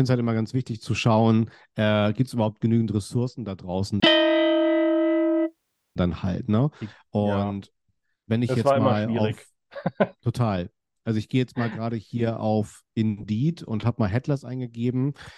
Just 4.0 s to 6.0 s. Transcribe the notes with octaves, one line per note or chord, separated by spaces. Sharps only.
E4 D#5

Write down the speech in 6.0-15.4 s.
dann halt, ne? Und ja. wenn ich das jetzt mal auf. total. Also ich gehe jetzt mal gerade hier auf Indeed und habe mal Headless eingegeben.